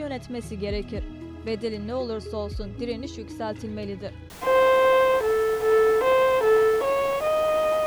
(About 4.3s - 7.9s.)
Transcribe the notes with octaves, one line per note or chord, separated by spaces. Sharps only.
C5
A4
A4
C5
A4
C#5
D#5